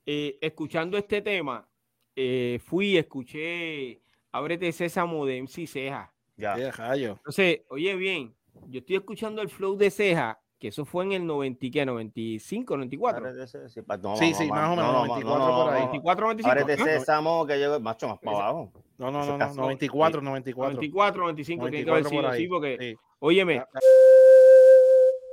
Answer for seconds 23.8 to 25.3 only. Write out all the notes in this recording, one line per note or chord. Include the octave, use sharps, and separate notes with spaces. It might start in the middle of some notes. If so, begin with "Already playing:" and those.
C5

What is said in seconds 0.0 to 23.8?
Eh, escuchando este tema, eh, fui, escuché Ábrete Sésamo de MC Ceja. Ya. Entonces, oye bien, yo estoy escuchando el flow de Ceja, que eso fue en el 90, ¿qué? 95, 94. Sí, sí, más o menos, 94 por ahí. 94, 95. Ahora de Sésamo que llegó macho más para abajo. No, no, no, 94, 94. 94, 95, tiene que haber sido así, porque, óyeme,